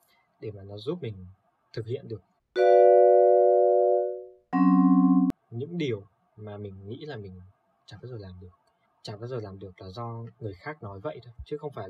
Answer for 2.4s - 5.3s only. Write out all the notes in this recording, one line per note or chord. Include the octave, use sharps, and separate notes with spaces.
F#4 B4 D5 F5
F#3 C4 C#4